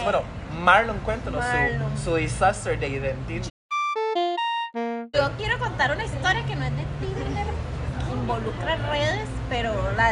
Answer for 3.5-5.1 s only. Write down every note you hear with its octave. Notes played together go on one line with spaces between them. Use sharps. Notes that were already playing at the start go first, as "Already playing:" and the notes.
D6
A4
F4
A#5
A#3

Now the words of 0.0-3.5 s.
Bueno, Marlon, cuéntanos su- Marlon. Su, disaster day de Tinder.